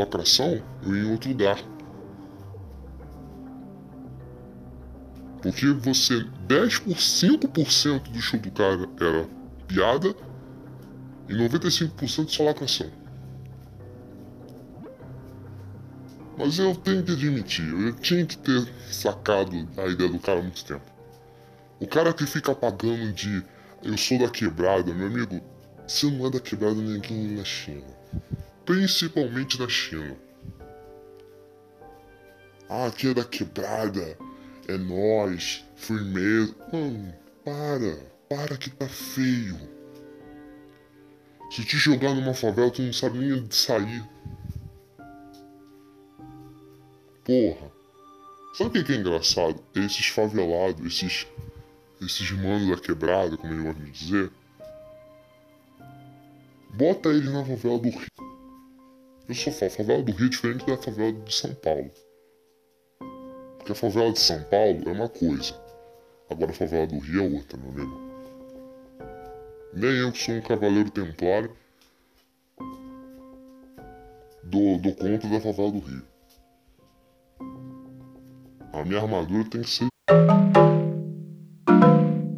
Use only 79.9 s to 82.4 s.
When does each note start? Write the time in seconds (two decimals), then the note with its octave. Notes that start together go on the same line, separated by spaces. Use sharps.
80.08 E3 G#4 D5
80.29 G3 A5
80.55 D#3 F4 G#4 C5 D5 G#5
81.68 F#3 A3 D4 F4
81.82 D#3 G#3 B4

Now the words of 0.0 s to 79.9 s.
lacração, eu ia em outro lugar. Porque você, 10 por 5% do show do cara era piada e 95% só lacração. Mas eu tenho que admitir, eu tinha que ter sacado a ideia do cara há muito tempo. O cara que fica pagando de eu sou da quebrada, meu amigo. Você não é da quebrada ninguém na China. Principalmente na China. Ah, aqui é da quebrada. É nós. Firmeza. Mano, para. Para que tá feio. Se te jogar numa favela, tu não sabe nem de sair. Porra. Sabe o que é engraçado? Esses favelados, esses esses manos da quebrada, como eu gosto de dizer, bota eles na favela do Rio. Eu só falo, a favela do Rio é diferente da favela de São Paulo. Porque a favela de São Paulo é uma coisa, agora a favela do Rio é outra, meu amigo. Nem eu que sou um cavaleiro templário dou, dou conta da favela do Rio. A minha armadura tem que ser